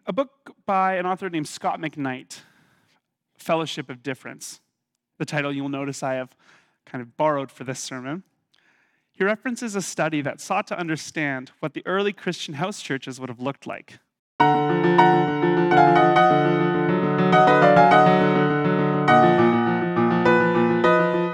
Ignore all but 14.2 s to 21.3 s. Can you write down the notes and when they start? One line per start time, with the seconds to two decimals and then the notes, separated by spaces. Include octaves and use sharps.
14.40 D3 F#5 A#5
14.54 D3
14.69 F3
14.84 F3
14.98 D3 F#5 A#5
15.13 D3
15.28 D3
15.42 F3
15.57 F3
15.71 D3 F#5
15.77 F5 G#5
15.87 F3
15.95 D#5 F#5
16.01 F3
16.15 F3 D#5 F#5
16.30 D3
16.45 F3
16.60 F3
16.74 D3
16.88 F#3
17.03 D3
17.18 F#3
17.32 F#3 D#5 F#5
17.47 D3 B4 D#5
17.61 F#3 D5 F5
17.76 F#3 F5 G#5
17.91 D3 D#5 F#5
18.06 F#3
18.21 D3
18.35 D3
18.50 D3
18.64 F#3
18.78 D3
18.93 D3
19.08 A#2 D#5 F#5
19.22 F3
19.38 A#2
19.52 A#2
19.66 F3
19.81 F3
19.96 A#2
20.11 F3
20.25 A#2 B4
20.40 F3
20.55 A#2
20.69 F3
20.83 F3 B4 D#5
20.99 F3
21.13 F3